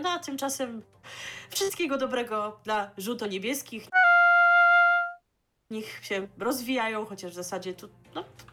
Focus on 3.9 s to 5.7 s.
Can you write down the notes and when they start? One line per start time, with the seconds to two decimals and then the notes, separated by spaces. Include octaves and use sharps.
3.94 F#5
4.04 F5